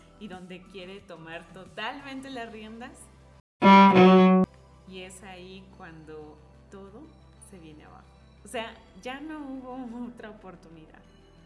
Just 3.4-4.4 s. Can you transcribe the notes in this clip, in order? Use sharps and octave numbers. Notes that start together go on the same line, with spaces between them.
G3
F#3